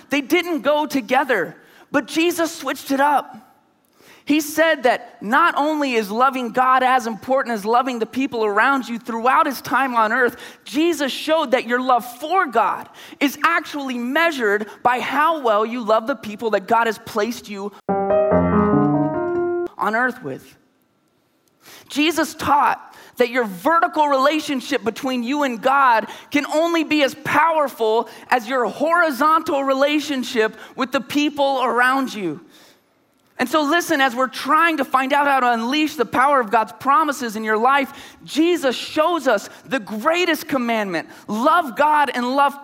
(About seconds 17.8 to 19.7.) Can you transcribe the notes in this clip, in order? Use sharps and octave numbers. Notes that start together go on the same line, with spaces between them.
G3
D#5
F2
G#3
D3
D#4
F4
F4